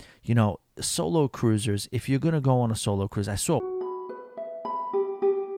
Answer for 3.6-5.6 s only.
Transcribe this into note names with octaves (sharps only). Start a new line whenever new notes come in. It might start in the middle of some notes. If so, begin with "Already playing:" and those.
Already playing: F#4
B5
B4
E5
B5
G4
G4